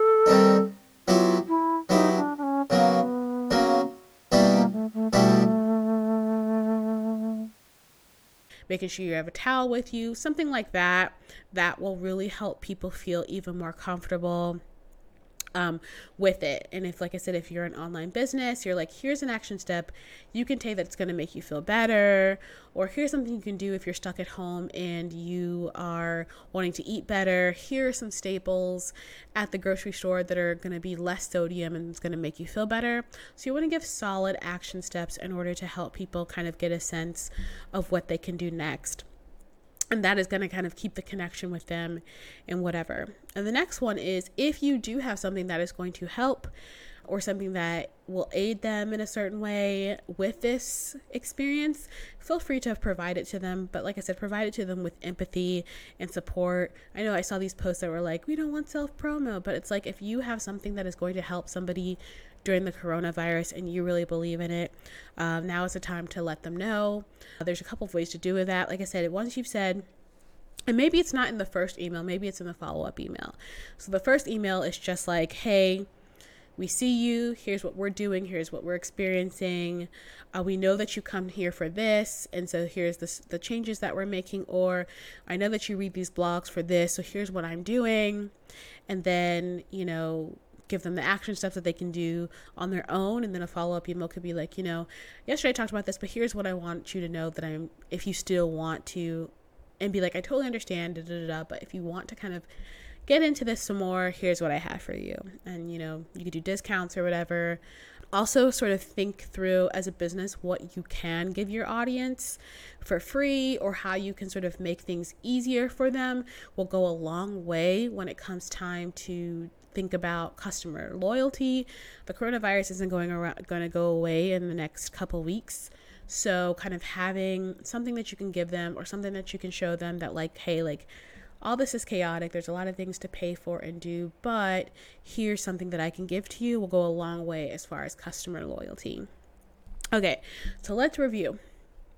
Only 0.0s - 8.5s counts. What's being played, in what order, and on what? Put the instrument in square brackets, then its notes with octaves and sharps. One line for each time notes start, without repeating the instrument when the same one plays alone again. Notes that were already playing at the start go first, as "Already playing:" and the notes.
Already playing: [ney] A4
[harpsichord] D#3 G3 C4 D#4
[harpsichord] F#3 B3 E4 G4 [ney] F4
[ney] E4
[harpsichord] F#3 B3 E4 G4 [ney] D#4
[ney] D4
D4
C#4
[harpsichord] C#3 F#3 A#3 [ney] B3
[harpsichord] C#3 F#3 A#3
[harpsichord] B2 G3 B3 E4 G4 [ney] A#3
[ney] A#3
A3
A3
[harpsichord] B2 G3 B3 E4 G4 [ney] A3